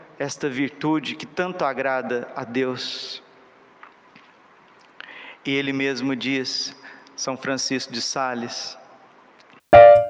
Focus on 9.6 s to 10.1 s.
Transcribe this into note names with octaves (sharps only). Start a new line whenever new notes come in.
D5 F5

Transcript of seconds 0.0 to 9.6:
esta virtude que tanto agrada a Deus. E ele mesmo diz, São Francisco de Sales,